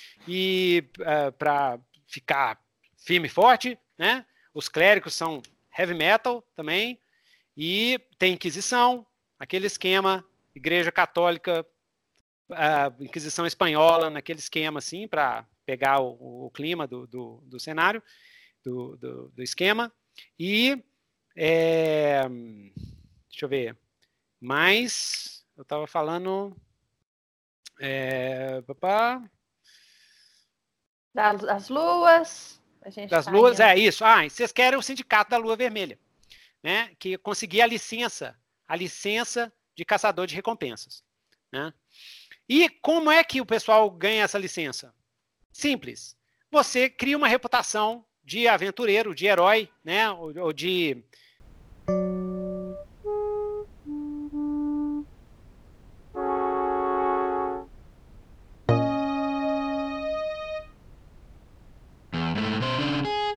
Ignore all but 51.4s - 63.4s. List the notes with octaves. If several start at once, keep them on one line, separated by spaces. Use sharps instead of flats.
F#3 D5
G#4
D4
D4
C#4 F#4 G#4 A4
A#2 C#4 D#5
E2
G#2 A3
B2 C5
C#3 D4
G#4